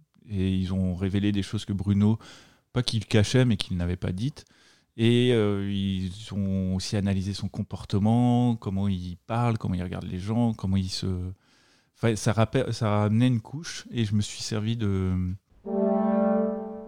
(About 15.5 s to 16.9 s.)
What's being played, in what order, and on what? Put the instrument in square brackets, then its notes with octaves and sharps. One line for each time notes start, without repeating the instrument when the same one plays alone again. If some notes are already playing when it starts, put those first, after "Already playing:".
[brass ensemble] G3 A3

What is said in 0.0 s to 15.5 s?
et ils ont révélé des choses que Bruno, pas qu'il cachait, mais qu'il n'avait pas dites. Et euh, ils ont aussi analysé son comportement, comment il parle, comment il regarde les gens, comment il se. Enfin, ça, rappel, ça a amené une couche et je me suis servi de,